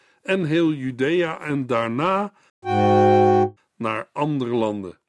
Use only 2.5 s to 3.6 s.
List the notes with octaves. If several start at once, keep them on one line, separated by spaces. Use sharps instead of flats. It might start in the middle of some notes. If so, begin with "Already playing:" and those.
G#2 F#4 G5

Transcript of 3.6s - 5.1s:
naar andere landen.